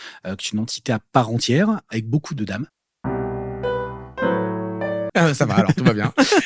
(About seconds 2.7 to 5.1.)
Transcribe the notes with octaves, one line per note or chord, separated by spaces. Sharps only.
C2 B2 G3
B4
C5
A2 F#3 A3 B4
D5